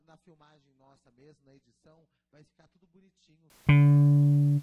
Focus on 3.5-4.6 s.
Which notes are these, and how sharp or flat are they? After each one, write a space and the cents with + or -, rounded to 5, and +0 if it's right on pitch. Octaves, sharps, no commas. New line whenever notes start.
D3 -30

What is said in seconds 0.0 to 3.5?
na filmagem nossa mesmo, na edição, vai ficar tudo bonitinho,